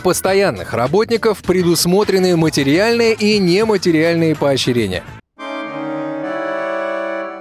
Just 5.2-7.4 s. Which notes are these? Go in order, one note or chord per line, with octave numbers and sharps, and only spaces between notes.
A3 C#4 D#4 C6 D6 G6
D3 D#3 C#4 D#4
G3 E4 C#5 D5 F#5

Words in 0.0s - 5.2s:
постоянных работников предусмотрены материальные и нематериальные поощрения.